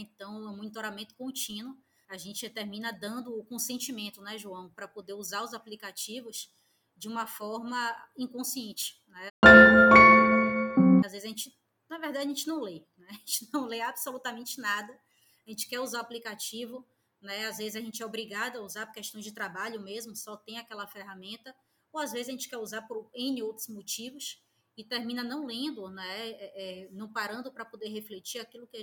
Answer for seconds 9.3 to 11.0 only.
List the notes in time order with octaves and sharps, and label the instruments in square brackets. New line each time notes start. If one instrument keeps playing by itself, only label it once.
[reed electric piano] A3 C5 [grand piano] F6 A6
[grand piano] C#6 C#7
[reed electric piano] F#3 C4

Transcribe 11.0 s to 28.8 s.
Às vezes a gente, na verdade, a gente não lê, né? A gente não lê absolutamente nada. A gente quer usar o aplicativo, né? Às vezes a gente é obrigado a usar por questões de trabalho mesmo, só tem aquela ferramenta, ou às vezes a gente quer usar por N outros motivos e termina não lendo, né, é, é, não parando para poder refletir aquilo que a